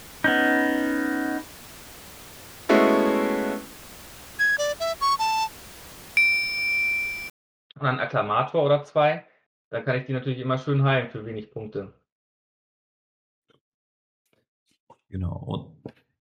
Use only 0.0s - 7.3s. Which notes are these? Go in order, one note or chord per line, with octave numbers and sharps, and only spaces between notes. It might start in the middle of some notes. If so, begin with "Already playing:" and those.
B3 C#4 D#4
G#3 A3 B3 C#4 E4 F#4
G#6
D5
E5
C#6
A5
D7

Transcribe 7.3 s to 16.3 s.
und einen Akklamator oder zwei, dann kann ich die natürlich immer schön heilen für wenig Punkte. Genau.